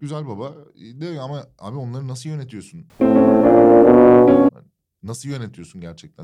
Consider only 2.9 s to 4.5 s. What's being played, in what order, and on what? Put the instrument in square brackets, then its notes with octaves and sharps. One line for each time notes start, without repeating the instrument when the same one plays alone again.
[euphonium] A2 [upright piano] C4
[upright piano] C#4
C#4
[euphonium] A#2 [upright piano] D4
[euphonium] B2
[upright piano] C#4